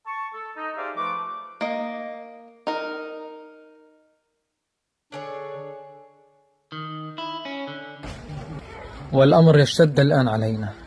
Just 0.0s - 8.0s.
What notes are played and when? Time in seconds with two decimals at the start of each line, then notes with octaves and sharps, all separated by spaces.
0.06 A5 C#6
0.33 A4
0.56 D#4
0.76 G4 G#4 C5 D5 E5 F5
0.97 F3 A3 B4 D6
1.61 A#3 D#5
2.67 D#4 A#4
5.12 D3 D4 G#4 A4 C#5
6.72 D#3
7.18 E4
7.45 C#4
7.67 D3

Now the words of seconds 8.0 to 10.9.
والأمر يشتد الآن علينا